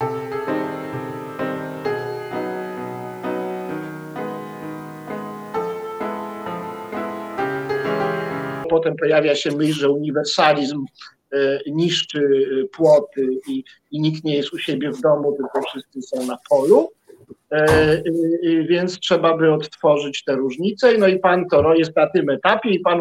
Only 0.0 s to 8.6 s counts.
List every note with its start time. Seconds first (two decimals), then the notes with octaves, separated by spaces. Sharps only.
0.01 C3 A4
0.32 G#4
0.47 D#3 G3 C4 D#4
0.93 C3
1.39 D#3 G3 C4 D#4
1.85 B2 G#4
2.31 F#3 B3 D#4
2.77 B2
3.23 F#3 B3 D#4
3.69 D#3
4.16 G#3 B3
4.62 D#3
5.07 G#3 B3
5.54 F3 A4
6.00 G#3 B3 E4
6.46 F3
6.92 G#3 B3 E4
7.38 C#3 G4
7.69 G#4
7.84 E3 G#3 C#4 E4
8.00 G4
8.30 C#3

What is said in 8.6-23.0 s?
potem pojawia się myśl, że uniwersalizm e, niszczy płoty i, i nikt nie jest u siebie w domu, tylko wszyscy są na polu. E, więc trzeba by odtworzyć te różnice. No i pan to jest na tym etapie i pan